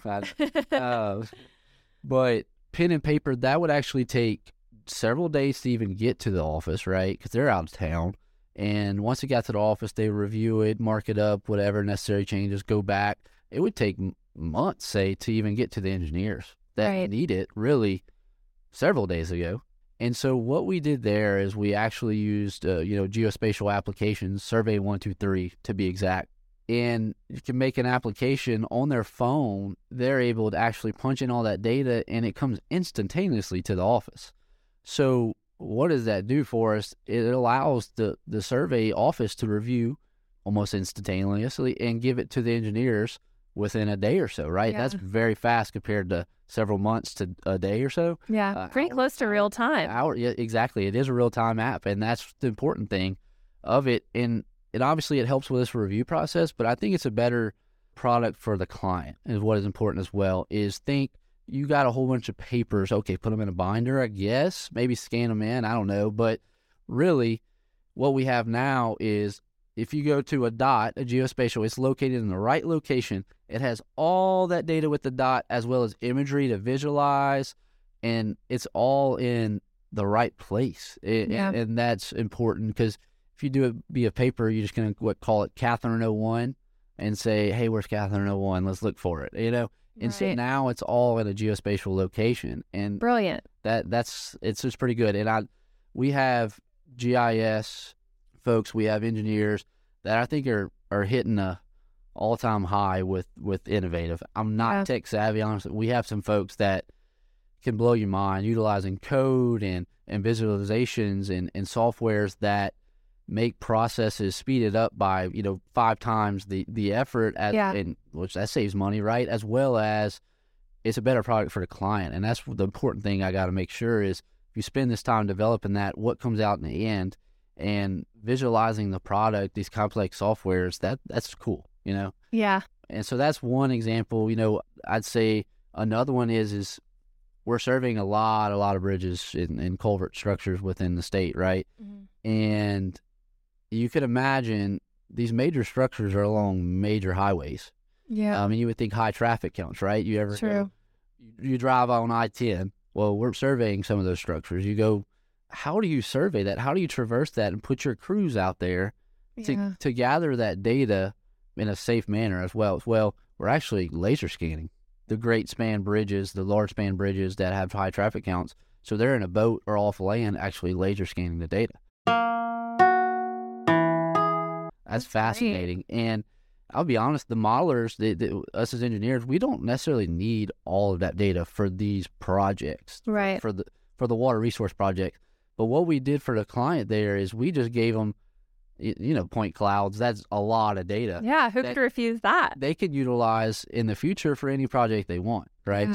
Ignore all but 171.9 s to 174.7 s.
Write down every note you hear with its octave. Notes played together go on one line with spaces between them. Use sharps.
A#3
F#4
E3
G#4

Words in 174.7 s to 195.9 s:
That's, That's great. fascinating. And I'll be honest, the modelers, the, the, us as engineers, we don't necessarily need all of that data for these projects, Right. for the for the water resource project. But what we did for the client there is we just gave them, you know, point clouds. That's a lot of data Yeah. Who could refuse that? they could utilize in the future for any project they want, right?